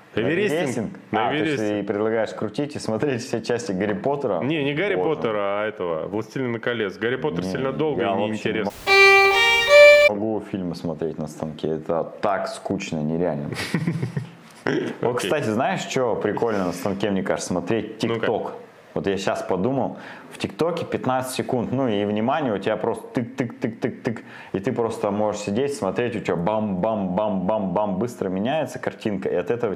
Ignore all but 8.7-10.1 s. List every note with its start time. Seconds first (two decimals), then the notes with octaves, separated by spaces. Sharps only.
8.87 G4
9.32 A#4
9.69 D5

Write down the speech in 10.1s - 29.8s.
не могу фильмы смотреть на станке. Это так скучно, нереально. Вот, кстати, знаешь, что прикольно на станке, мне кажется, смотреть. ТикТок. Вот я сейчас подумал, в ТикТоке 15 секунд, ну и внимание у тебя просто тык-тык-тык-тык-тык, и ты просто можешь сидеть, смотреть, у тебя бам-бам-бам-бам-бам, быстро меняется картинка, и от этого